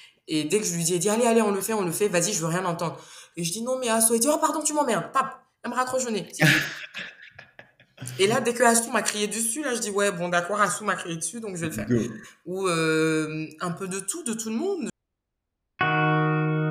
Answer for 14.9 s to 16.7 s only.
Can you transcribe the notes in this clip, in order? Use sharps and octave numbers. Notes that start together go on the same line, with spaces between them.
D#3 F#4